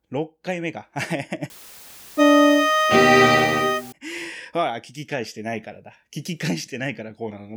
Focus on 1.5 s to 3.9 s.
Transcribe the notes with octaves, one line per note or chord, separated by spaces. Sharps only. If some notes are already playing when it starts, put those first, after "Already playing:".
D4 D#5 D#6
D#2 B2 G4